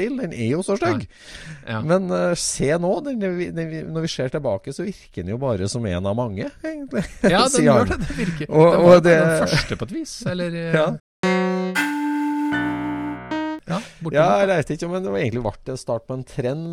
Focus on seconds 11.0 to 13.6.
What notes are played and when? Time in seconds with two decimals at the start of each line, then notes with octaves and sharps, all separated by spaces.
11.23 F#3 C5 C7
11.76 D4 G6 A6
12.52 B1 F#6 A6
13.31 D#4